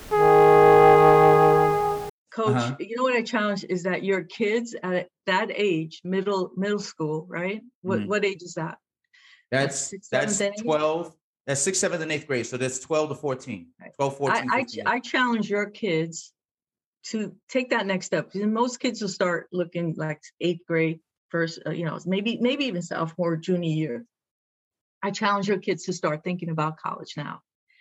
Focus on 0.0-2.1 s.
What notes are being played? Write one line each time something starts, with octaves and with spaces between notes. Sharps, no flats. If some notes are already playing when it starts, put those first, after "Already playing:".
D#3 G#4